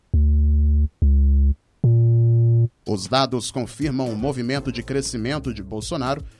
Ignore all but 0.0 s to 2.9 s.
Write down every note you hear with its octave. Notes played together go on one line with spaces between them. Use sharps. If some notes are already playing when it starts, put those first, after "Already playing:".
D2
C#2
A#2